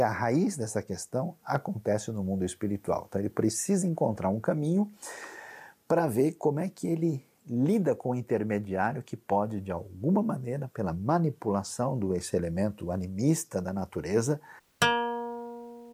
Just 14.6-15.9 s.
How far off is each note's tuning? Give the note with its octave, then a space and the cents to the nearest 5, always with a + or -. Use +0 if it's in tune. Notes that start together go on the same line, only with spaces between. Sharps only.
A#3 +30